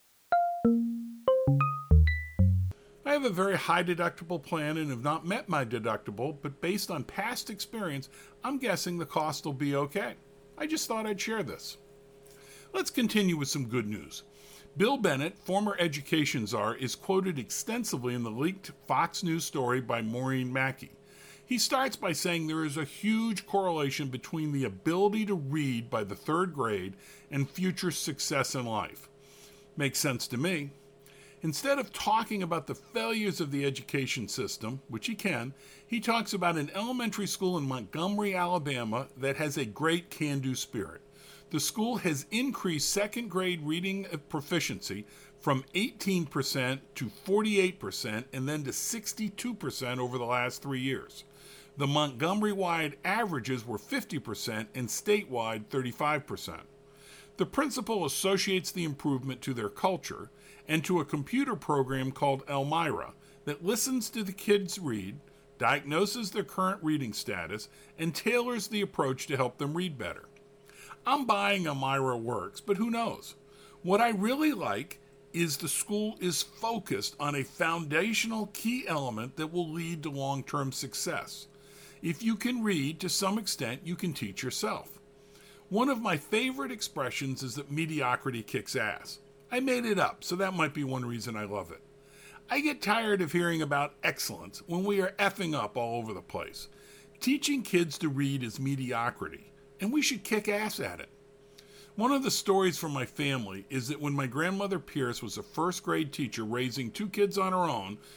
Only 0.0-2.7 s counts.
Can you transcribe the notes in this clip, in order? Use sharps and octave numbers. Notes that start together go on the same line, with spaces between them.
F5
A#3
C5
C#3
D#6
D#2
B6
F#2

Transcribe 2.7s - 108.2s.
I have a very high deductible plan and have not met my deductible, but based on past experience, I'm guessing the cost will be okay. I just thought I'd share this. Let's continue with some good news. Bill Bennett, former education czar, is quoted extensively in the leaked Fox News story by Maureen Mackey. He starts by saying there is a huge correlation between the ability to read by the third grade and future success in life. Makes sense to me. Instead of talking about the failures of the education system, which he can, he talks about an elementary school in Montgomery, Alabama that has a great can do spirit. The school has increased second grade reading proficiency from 18% to 48% and then to 62% over the last three years. The Montgomery wide averages were 50% and statewide 35%. The principal associates the improvement to their culture and to a computer program called Amira that listens to the kids read, diagnoses their current reading status, and tailors the approach to help them read better. I'm buying Amira works, but who knows? What I really like is the school is focused on a foundational key element that will lead to long term success. If you can read to some extent, you can teach yourself. One of my favorite expressions is that mediocrity kicks ass. I made it up, so that might be one reason I love it. I get tired of hearing about excellence when we are effing up all over the place. Teaching kids to read is mediocrity, and we should kick ass at it. One of the stories from my family is that when my grandmother Pierce was a first grade teacher raising two kids on her own